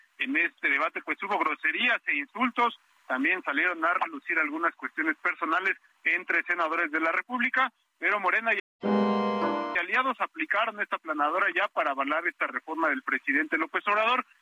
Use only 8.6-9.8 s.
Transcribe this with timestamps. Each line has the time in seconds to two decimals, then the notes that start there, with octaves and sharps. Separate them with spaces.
8.83 B2 G3 G#3 A#3 B3 C6
9.41 D4 E4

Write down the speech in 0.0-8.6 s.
En este debate pues hubo groserías e insultos, también salieron a relucir algunas cuestiones personales entre senadores de la República, pero Morena y